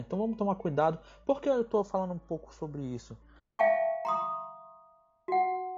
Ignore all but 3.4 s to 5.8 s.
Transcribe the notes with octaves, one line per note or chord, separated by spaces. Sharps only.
E5 F5 G5 A5 C#6
A#5 C6 D#6
F#4 F#5